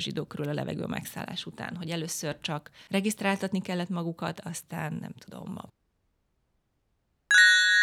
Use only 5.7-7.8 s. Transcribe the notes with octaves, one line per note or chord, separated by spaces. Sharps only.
F#6 G#6 A#6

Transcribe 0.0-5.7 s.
zsidókról a levegő megszállás után, hogy először csak regisztráltatni kellett magukat, aztán nem tudom, a